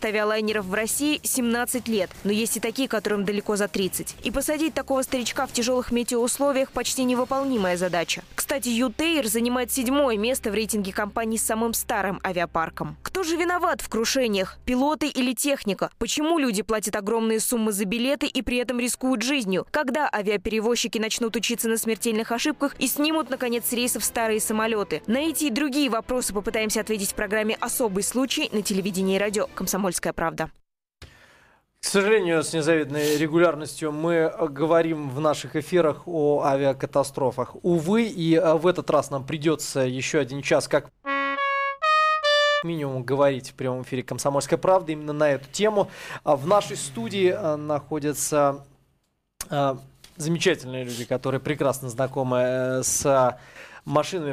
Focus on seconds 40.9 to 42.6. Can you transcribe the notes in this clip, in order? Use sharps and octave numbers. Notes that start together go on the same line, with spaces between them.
C#4
C#5
D#5
D5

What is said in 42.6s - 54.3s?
минимум говорить в прямом эфире «Комсомольской правды» именно на эту тему. А в нашей студии э, находятся э, замечательные люди, которые прекрасно знакомы с машинами